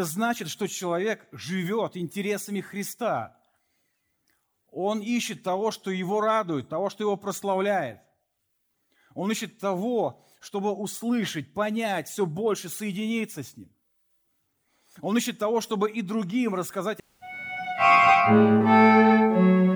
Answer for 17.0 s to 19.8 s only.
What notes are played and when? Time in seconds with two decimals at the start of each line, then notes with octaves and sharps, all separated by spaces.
17.25 F#5
17.79 E5 F5 G5 C6 C#6 D#6
18.25 A2 G3 G#3
18.62 A3 A4 G5
19.30 F#3 C#5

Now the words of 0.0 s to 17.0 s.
значит, что человек живет интересами Христа. Он ищет того, что его радует, того, что его прославляет. Он ищет того, чтобы услышать, понять, все больше соединиться с ним. Он ищет того, чтобы и другим рассказать